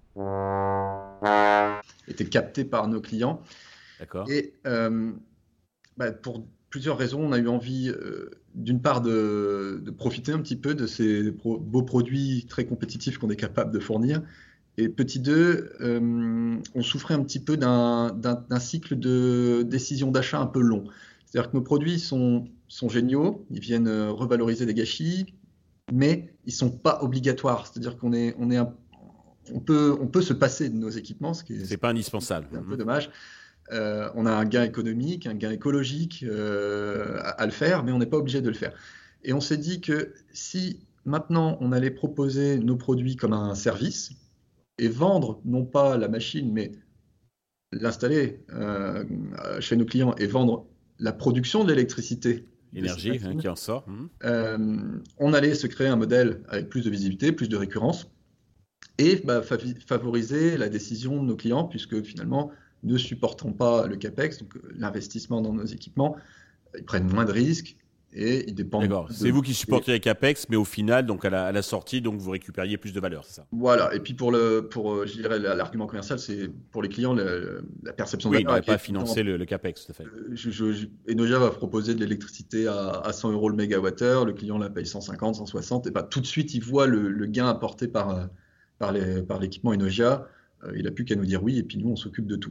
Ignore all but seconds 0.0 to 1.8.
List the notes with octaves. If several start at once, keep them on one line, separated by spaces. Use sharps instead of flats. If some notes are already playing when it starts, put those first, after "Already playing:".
G2
G#2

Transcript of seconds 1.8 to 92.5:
étaient captés par nos clients. D'accord. Et euh, bah, pour plusieurs raisons, on a eu envie, euh, d'une part, de, profiter un petit peu de ces beaux produits très compétitifs qu'on est capable de fournir. Et petit deux, euh, on souffrait un petit peu d'un cycle de décision d'achat un peu long. C'est-à-dire que nos produits sont sont géniaux, ils viennent revaloriser des gâchis, mais ils sont pas obligatoires. C'est-à-dire qu'on est, on est on peut, on peut se passer de nos équipements, ce qui est, c'est pas indispensable. un peu dommage. Euh, on a un gain économique, un gain écologique euh, à, le faire, mais on n'est pas obligé de le faire. Et on s'est dit que si maintenant on allait proposer nos produits comme un service et vendre non pas la machine, mais l'installer euh, chez nos clients et vendre la production de l'électricité énergie hein, qui en sort. Hmm. on allait se créer un modèle avec plus de visibilité, plus de récurrence, et bah, favoriser la décision de nos clients, puisque finalement, ne supportant pas le CAPEX, donc euh, l'investissement dans nos équipements, ils prennent moins de risques et ils dépendent. D'accord. C'est vous qui supportez les CAPEX, mais au final, donc à la, sortie, donc vous récupériez plus de valeur, c'est ça? Voilà. Et puis pour le, pour, euh, je dirais l'argument commercial, c'est pour les clients la perception de valeur. Oui, pas financer le, CAPEX, tout à fait. Euh, je, Enoja va proposer de l'électricité à, 100 euros le mégawattheure, le client la paye 150, 160, et tout de suite il voit le, gain apporté par par l'équipement Enoja. Euh, il n'a plus qu'à nous dire oui, et puis nous, on s'occupe de tout.